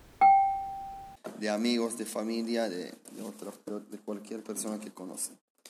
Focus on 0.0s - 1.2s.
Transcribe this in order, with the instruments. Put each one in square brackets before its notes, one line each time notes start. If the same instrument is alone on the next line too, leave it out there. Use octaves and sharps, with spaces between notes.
[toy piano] G5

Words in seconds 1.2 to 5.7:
de amigos, de familia, de, de, otras- de cualquier persona que conoce.